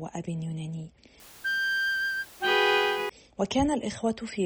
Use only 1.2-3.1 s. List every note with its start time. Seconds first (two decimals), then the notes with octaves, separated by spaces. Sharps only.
1.44 G6
2.41 F#4 G#4 B4 G5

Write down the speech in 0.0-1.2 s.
وأب يوناني.